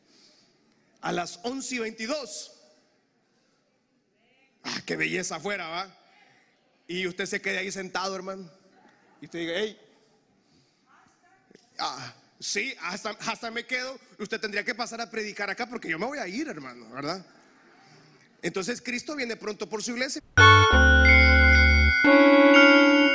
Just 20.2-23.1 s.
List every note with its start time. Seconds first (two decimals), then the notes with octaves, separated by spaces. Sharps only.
20.37 G2 A4 C#6 F6 F#6
20.73 D2 C4
21.05 C7 C#7
21.53 F#6 C7
22.04 C#4 D4 E4
22.54 F6 C#7 F7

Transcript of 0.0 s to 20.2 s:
a las 11 y 22? Ah, qué belleza afuera, ¿va? Y usted se quede ahí sentado, hermano. Y usted diga, hey, ah, sí, hasta, hasta me quedo. Usted tendría que pasar a predicar acá porque yo me voy a ir, hermano, ¿verdad? Entonces Cristo viene pronto por su iglesia.